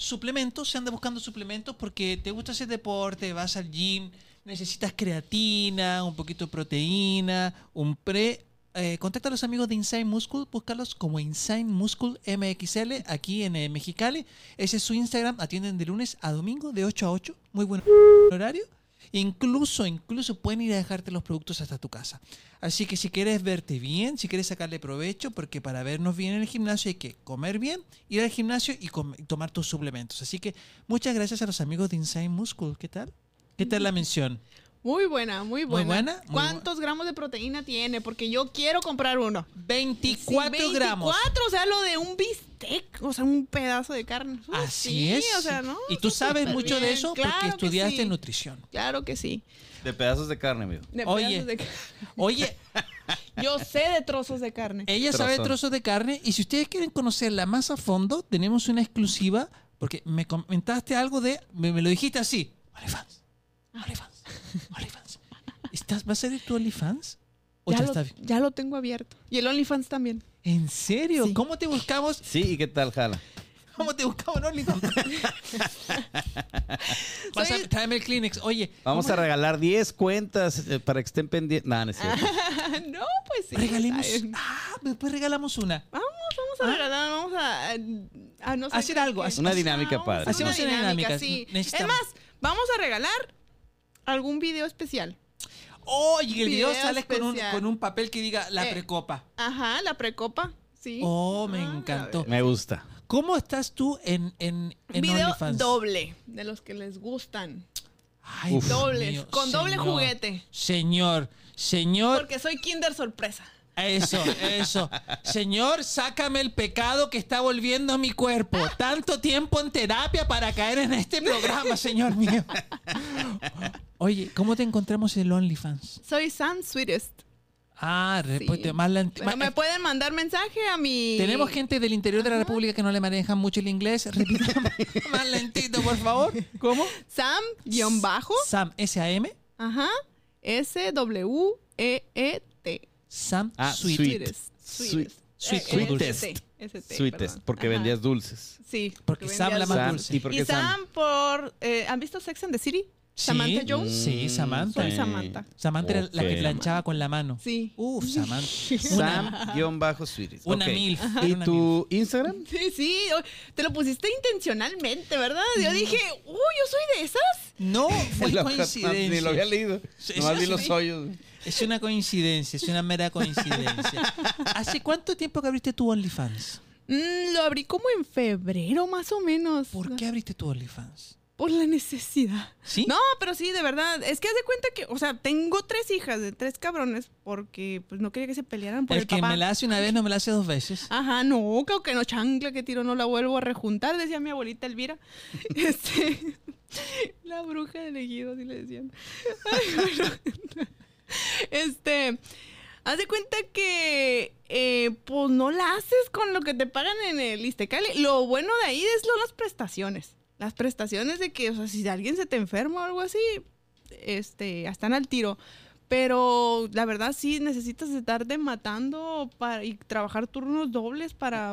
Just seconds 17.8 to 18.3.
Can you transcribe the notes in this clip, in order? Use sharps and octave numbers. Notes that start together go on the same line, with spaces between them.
G#4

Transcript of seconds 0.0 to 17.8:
suplementos, si andas buscando suplementos porque te gusta hacer deporte, vas al gym, necesitas creatina, un poquito de proteína, un pre. eh, contacta a los amigos de Inside Muscle, búscalos como Inside Muscle MXL aquí en eh, Mexicali. Ese es su Instagram, atienden de lunes a domingo de 8 a 8, muy buen